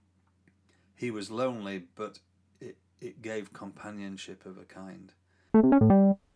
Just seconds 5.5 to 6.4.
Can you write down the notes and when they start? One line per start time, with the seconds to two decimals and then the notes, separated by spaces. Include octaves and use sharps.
5.54 A3
5.63 C3
5.72 C#4
5.81 A2
5.90 G3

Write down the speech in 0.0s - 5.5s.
He was lonely, but it, it gave companionship of a kind